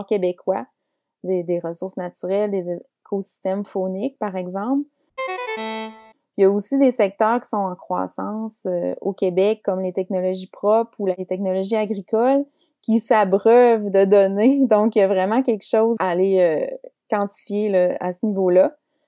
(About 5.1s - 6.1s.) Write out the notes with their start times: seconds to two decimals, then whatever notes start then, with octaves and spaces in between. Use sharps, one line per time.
5.18 C5
5.28 F#4
5.37 B4
5.47 A4
5.57 A3